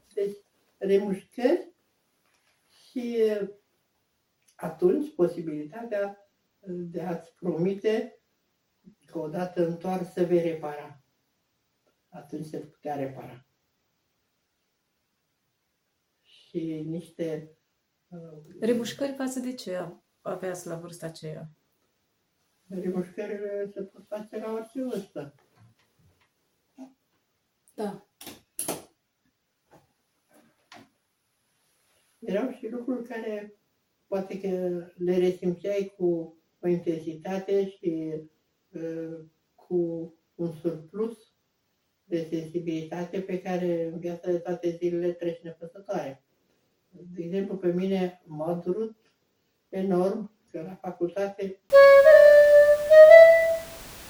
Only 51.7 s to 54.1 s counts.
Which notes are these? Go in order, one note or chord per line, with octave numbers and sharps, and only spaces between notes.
C#5
D#5
D5
D#5
E5